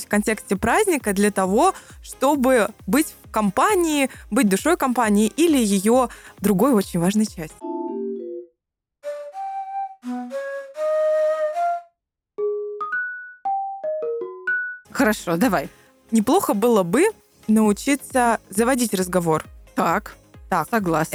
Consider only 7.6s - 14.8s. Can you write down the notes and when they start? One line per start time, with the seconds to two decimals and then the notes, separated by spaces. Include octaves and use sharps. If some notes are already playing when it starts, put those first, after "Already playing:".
7.61 C4 D4 E4 F4 E5 A5
7.88 A#3 C#4 G4
8.16 F4 B4
9.05 D5
9.34 G5
10.04 B3
10.32 C#5
10.76 D#5
11.54 F5
12.38 G#4
12.81 D#6
12.92 F#6
13.45 G5
13.84 D#5
14.02 A#4
14.21 F#4
14.47 F#6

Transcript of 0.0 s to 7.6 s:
в контексте праздника для того, чтобы быть в компании, быть душой компании или ее другой очень важной частью.